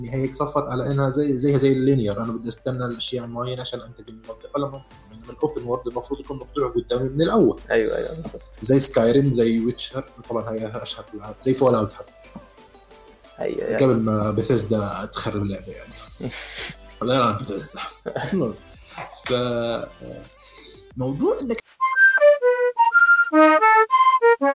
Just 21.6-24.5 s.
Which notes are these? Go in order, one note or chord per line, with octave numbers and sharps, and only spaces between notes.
C6
G6
D5
B4
A#5
F6
D#4
A4
C6
A#4
C#4